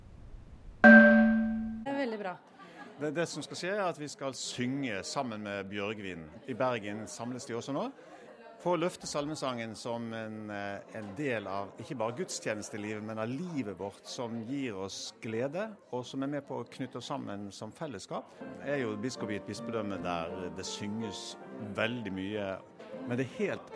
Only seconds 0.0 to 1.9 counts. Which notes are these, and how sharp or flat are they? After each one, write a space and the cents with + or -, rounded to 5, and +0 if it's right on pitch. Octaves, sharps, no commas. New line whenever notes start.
A3 +20 D5 +0